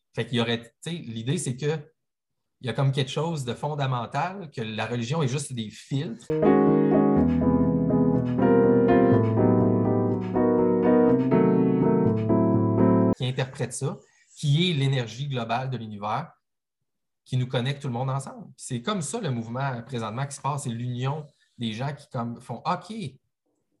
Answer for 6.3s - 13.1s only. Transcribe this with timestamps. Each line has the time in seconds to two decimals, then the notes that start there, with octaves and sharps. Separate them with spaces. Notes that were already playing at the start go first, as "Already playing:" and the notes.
Already playing: D#3
6.42 G#3 C#4 F#4
6.67 D#3
6.91 G#3 C#4 F#4
7.16 E2
7.41 C3 E3 G#3 B3
7.65 E2
7.89 C3 E3 G#3 B3
8.14 B2
8.38 G3 C4 F4 A#4
8.63 B2
8.87 G3 C4 F4 A#4
9.11 A2
9.37 F#3 B3 D#4 G4
9.60 A2
9.85 F#3 B3 D#4 G4
10.10 F#3
10.34 B3 D#4 F#4 A#4
10.58 F#3
10.83 B3 D#4 F#4 A#4
11.07 C3
11.31 D#3 F#3 A3
11.56 C3
11.80 D#3 F#3 A3
12.05 A2
12.29 F#3 A3 C4 E4
12.54 A2
12.78 F#3 A3 C4 E4